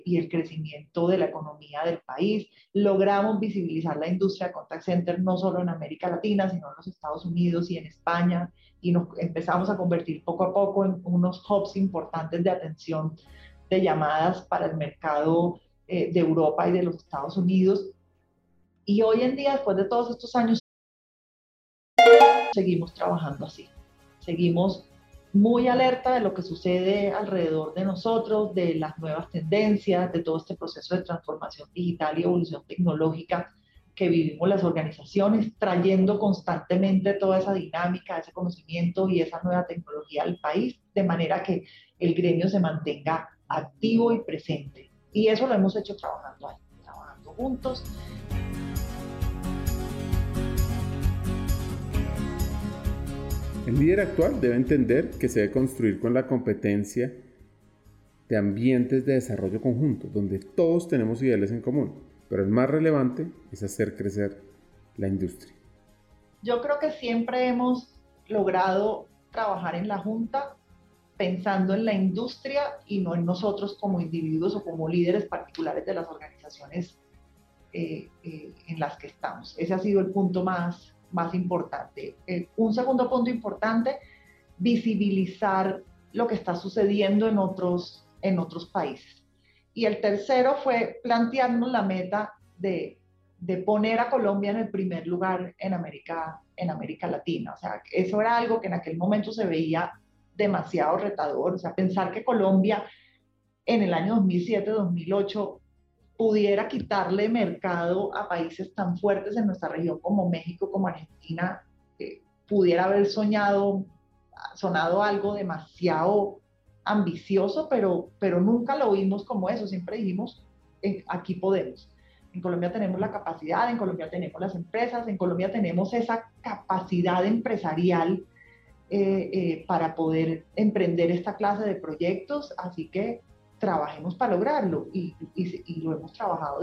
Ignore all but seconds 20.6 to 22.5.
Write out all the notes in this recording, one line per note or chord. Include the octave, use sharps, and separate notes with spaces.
F5
A#4
D5
G#5